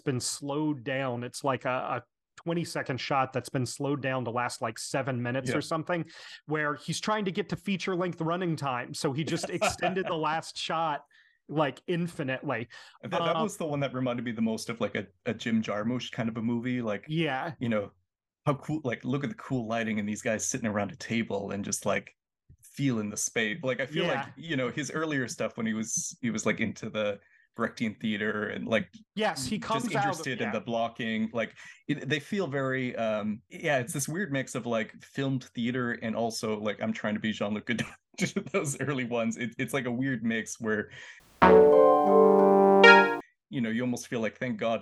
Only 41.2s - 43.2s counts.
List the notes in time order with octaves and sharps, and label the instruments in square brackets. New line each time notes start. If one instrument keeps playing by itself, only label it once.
[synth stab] E2 F#3 [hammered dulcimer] G2 D3 A4
[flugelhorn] C5 [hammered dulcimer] F#5 G5 C6
[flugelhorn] G3 [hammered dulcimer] F4 G#4 A4
[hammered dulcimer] D4 G4 D6
[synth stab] A#4 G#5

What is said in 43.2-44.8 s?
you know you almost feel like thank god